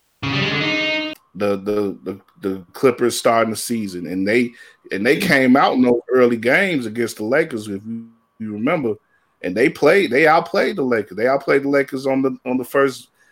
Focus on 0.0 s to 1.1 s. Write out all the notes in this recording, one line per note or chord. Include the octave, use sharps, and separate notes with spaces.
C#3
G3
G#3
D3
D#4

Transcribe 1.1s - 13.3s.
the, the the the Clippers starting the season, and they and they came out in those early games against the Lakers, if you, you remember, and they played, they outplayed the Lakers. They outplayed the Lakers on the on the first